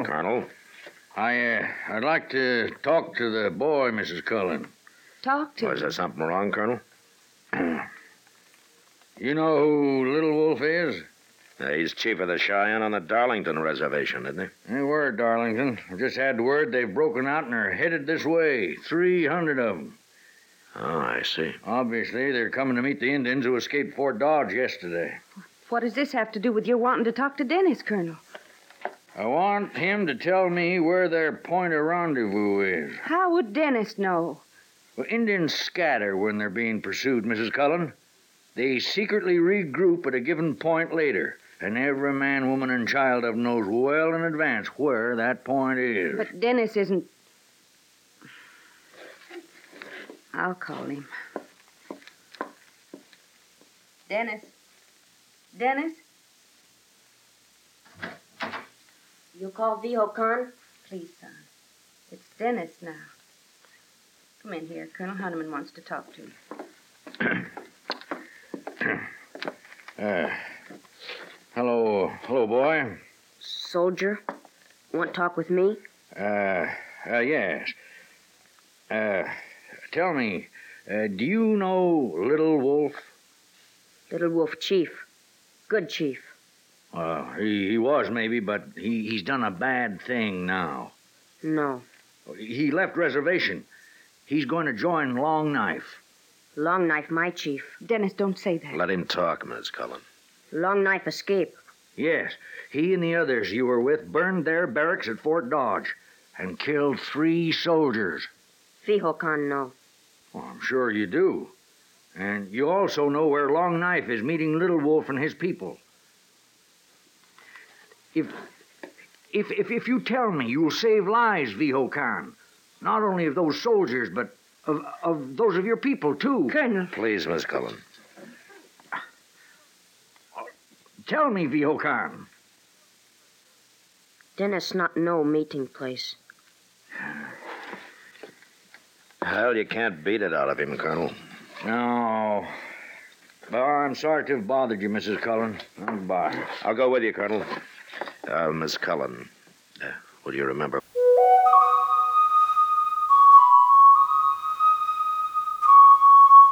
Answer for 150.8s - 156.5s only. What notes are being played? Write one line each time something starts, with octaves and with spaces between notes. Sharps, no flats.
B4
F#5
D#6
C#6
D#6
C#6
C#6
B5
C#6
D#6
D#6
C#6